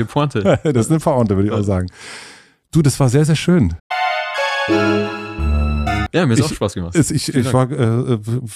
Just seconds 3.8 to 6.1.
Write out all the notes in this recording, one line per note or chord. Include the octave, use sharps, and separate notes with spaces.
D#5 F5 F#5 A5 C6
C#5 G#5 A5 C#6 F#6 G#6
G#2 G#3 E4 G#5 E6 F6
E6
D2 E6
G#2 F5 F#5 D#6 A6